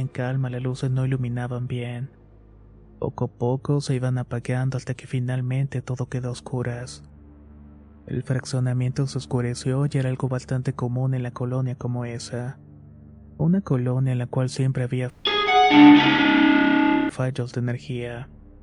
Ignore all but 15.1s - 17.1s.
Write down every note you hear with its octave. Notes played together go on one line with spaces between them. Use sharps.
G#4
F#5
C#2 D4
C#4 D#4